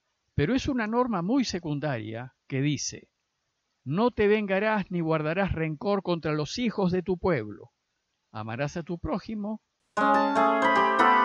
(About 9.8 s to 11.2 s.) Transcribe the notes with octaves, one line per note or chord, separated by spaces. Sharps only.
G#3 C#4
A5
A3 G#4
C5 B5
G4 C5
B3 F4 A4 B5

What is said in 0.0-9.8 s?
pero es una norma muy secundaria que dice, no te vengarás ni guardarás rencor contra los hijos de tu pueblo, amarás a tu prójimo